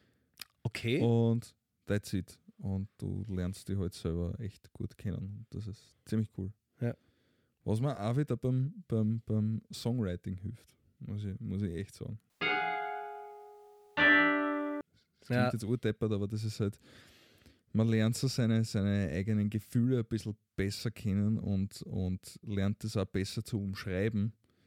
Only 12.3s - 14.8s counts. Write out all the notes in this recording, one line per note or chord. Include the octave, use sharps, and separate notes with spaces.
G#4 F5 F#5
D4 G4 D5 E5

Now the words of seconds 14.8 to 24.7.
Das klingt Ja. jetzt urdeppert, aber das ist halt, man lernt so seine, seine eigenen Gefühle ein bisschen besser kennen und, und lernt es auch besser zu umschreiben.